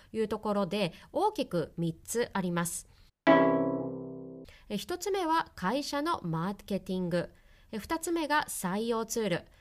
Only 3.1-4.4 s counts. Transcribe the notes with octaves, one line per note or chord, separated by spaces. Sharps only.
C2 C3 E3 C#4 E4